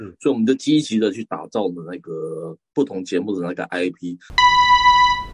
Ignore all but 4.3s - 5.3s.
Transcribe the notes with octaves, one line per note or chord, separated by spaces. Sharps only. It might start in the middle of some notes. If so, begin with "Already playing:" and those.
B5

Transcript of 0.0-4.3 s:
所以我们就积极的去打造的那个不同节目的那个 IP。